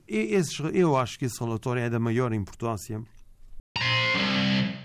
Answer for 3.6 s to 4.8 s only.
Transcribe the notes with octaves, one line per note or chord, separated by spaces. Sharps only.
C5 A#5
C2 F#2